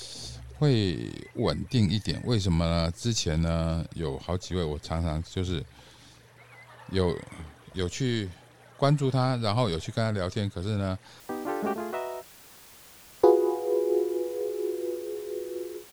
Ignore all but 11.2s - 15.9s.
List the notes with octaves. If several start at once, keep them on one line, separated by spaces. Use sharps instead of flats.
B3 D#4 G4
D4 F4 G4 A4
G#3 A3 C#4 F#4 G4
A3 F4 G#4
F#4 B4 D#5 E5 A#5 E6
F4 F#4 G#4 B4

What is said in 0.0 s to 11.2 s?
会稳定一点。为什么呢？之前呢，有好几位，我常常就是有有去关注他，然后有去跟他聊天，可是呢。